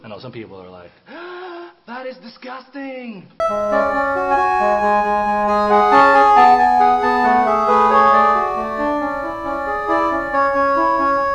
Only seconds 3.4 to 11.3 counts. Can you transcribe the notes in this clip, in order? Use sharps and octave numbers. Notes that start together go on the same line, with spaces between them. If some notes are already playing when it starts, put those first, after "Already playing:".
Already playing: E5
G#3
C#4 D5
C#4
F#4
G#5
F#4
G#3
G#3
G#3
G#3
G#4 G#5
G#4 F#5
C#4 A5
G#4 G#5
B3 A5
B3 G#5
G#4 F#5
B3 A5
A3 F#5
G#4 E5
A3 B4
G#4 C#5
A3 D5
F#4
A3
D4
C#4
E4
C#4
G#4
E4 D5
C#4
C#4 C#5
C#4
E4
C#4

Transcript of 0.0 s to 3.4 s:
I know some people are like, ah, that is disgusting.